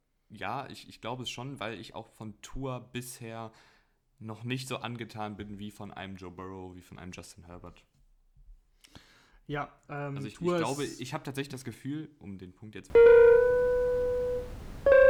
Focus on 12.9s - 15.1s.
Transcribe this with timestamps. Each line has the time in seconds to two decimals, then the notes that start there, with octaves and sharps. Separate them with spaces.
12.95 A#4
13.06 B4
14.86 C#5
14.92 C5